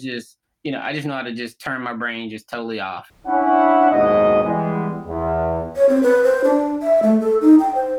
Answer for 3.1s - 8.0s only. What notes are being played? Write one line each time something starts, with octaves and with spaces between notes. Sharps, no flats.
C#4 D4 E4 F#5
F#1 D#2 G#2 B2 D#5
E3 G3 G#3 B3
E2
C#5
C4
B4
C5
D4
E5
A3
A4
D#4
G5
C5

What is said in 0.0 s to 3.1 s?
just, you know, I just know how to just turn my brain just totally off